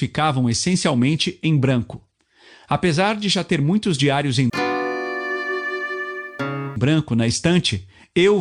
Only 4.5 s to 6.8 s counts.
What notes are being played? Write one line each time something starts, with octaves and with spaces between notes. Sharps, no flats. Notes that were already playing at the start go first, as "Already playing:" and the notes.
B3 D4 F4 F#4 D5
C#3 D#4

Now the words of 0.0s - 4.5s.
ficavam essencialmente em branco. Apesar de já ter muitos diários em